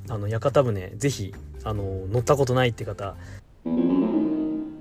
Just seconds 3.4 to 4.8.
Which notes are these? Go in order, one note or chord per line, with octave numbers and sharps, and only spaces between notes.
E2
F2
F#2
A2
D#3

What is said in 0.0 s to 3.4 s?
あの、屋形船、ぜひ、あの、乗ったことないって方、